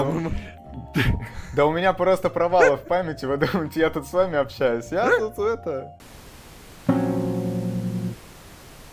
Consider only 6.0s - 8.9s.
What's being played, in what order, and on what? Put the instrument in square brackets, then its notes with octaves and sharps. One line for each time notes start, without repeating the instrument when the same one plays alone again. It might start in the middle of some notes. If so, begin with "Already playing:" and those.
[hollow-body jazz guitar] A#2 F3 F#3 C4 C#4 F#4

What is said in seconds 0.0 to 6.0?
Да у меня просто провалы в памяти, вы думаете, я тут с вами общаюсь. Я тут это...